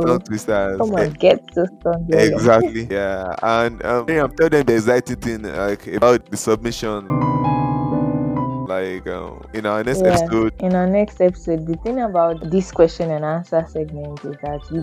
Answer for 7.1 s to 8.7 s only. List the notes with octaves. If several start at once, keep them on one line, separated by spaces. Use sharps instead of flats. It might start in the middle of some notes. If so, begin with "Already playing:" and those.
Already playing: D2 C3 D#3 B3 D4 C6 D6
B5
D2 G#5
C3 D#3 B3 D4
C3 B5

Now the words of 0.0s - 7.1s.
So, Tongue twisters. Come Eh, on, get those tongue. Exactly. Yeah. And um, Miriam, tell them the exciting thing like about the submission.